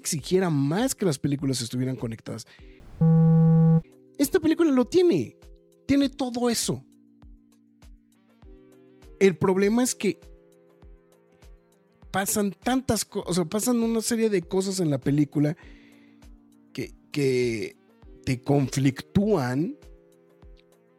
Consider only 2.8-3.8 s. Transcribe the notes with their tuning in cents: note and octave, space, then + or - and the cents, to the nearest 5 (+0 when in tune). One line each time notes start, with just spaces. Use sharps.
E3 -25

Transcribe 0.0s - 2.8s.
exigiera más que las películas estuvieran conectadas.